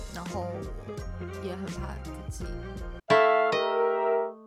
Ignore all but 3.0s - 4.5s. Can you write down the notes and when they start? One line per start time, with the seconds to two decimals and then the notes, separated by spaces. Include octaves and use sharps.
3.10 A3 E4 A4 E5 F5
3.52 G4 A#4 D#5 E5